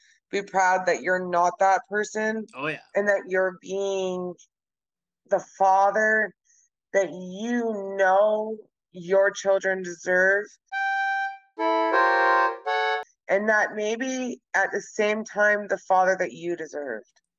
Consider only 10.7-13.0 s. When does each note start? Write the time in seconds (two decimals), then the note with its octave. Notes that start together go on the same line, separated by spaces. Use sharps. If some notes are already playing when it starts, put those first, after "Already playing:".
10.73 G5
11.59 E4 A4
11.92 F4 G4 A#4 C5 C#5
12.67 A4 C#5 F#5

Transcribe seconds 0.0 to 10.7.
Be proud that you're not that person oh yeah. and that you're being the father that you know your children deserve,